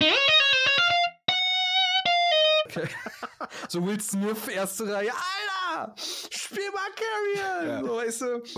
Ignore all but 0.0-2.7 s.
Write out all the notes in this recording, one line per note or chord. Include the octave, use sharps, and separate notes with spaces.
D#4
C#5
D#5
C#5
C5
C#5
F5
F5
F#5
F5
D#5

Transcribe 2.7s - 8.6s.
Carrion. so Will Smith, erste Reihe. Alter! Spiel mal Carrion! Ja. So, weißt du?